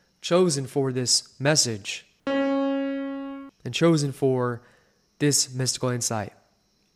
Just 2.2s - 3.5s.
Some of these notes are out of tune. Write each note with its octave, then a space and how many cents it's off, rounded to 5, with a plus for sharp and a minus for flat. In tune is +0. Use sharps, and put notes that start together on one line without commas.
C#4 -20